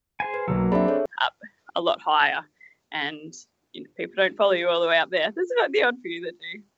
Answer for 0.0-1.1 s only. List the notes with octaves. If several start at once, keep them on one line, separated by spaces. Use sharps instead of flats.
G#4 C5 G#5
B4
B1 F#3 A#3 E6
C4 D4 G#4 E5 B5
A4 C#5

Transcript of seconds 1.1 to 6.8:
up a lot higher, and you know, people don't follow you all the way up there. There's about the odd few that do,